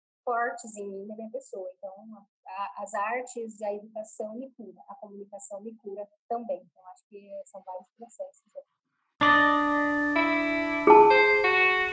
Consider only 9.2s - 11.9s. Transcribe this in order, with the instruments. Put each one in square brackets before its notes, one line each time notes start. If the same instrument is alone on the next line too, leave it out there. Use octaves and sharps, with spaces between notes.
[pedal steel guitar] D4 D5 D#5
[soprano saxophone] E4
[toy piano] G#4 A5
[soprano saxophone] C5
F#4